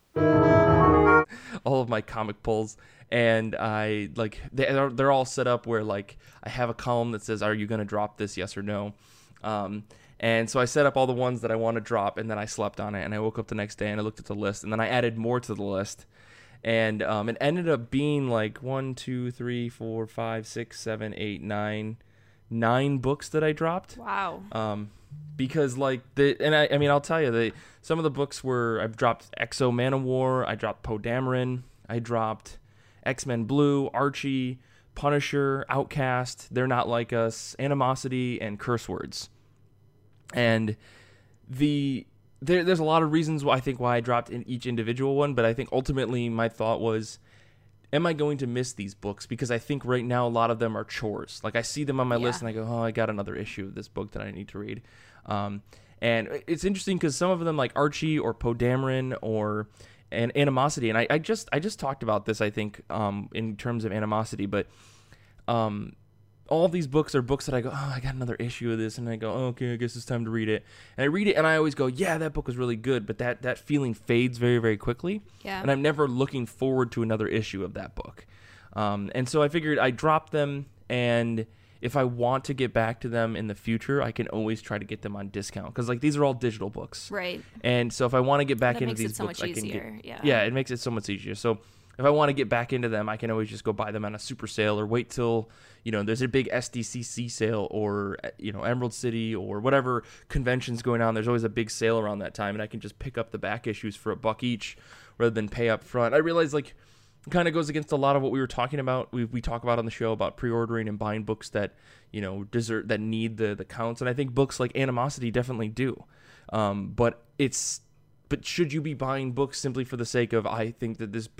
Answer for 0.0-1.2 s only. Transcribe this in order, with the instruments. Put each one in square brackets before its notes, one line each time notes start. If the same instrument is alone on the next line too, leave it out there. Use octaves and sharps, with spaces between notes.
[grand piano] D#3 [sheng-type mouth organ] E4
[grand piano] E1
[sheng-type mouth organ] E4
[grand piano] E1
[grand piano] D#2 [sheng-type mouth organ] E4
[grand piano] D#3 [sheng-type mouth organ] F#4
[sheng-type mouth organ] G#4
F#4 A#4